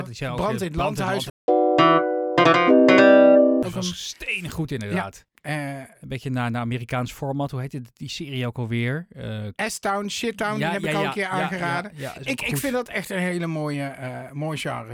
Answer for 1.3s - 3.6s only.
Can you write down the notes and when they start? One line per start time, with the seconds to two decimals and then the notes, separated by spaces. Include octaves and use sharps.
1.48 D#4 F#4 B4 D5 F#5
1.78 E3
2.38 F3
2.45 E3
2.54 F3
2.67 C4 E4 G4 B4 D#5
2.88 F#3
2.98 G3